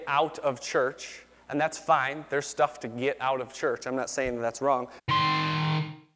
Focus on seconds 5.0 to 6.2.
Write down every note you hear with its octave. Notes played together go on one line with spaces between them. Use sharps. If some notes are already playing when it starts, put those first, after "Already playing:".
D#3 C6